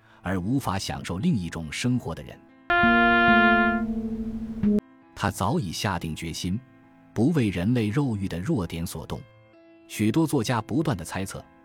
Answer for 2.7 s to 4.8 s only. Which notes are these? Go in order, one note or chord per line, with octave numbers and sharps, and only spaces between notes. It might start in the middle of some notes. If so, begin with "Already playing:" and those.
Already playing: F4
A#3
A3
G#3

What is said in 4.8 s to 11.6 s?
他早已下定决心，不为人类肉欲的弱点所动。许多作家不断的猜测，